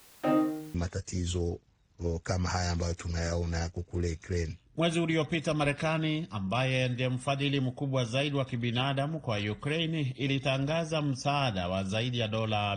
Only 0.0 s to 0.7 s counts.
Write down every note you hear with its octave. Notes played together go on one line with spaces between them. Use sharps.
D#3 C4 D#4